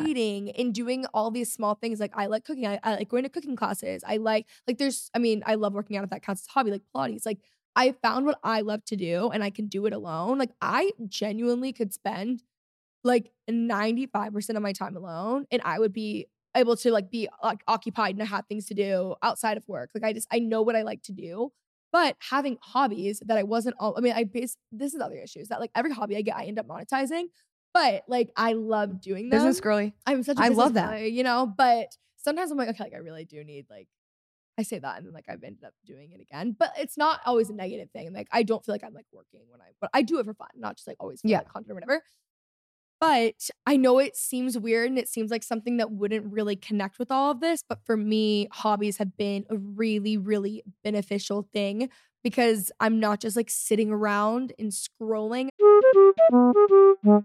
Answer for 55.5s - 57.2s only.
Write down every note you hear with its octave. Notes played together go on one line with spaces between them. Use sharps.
G#4
C5
G4
E5
B3
G#4
G4
G#3